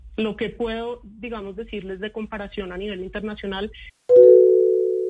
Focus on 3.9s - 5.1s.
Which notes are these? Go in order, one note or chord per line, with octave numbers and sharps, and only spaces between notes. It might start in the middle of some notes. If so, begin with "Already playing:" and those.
B4
F#4
A4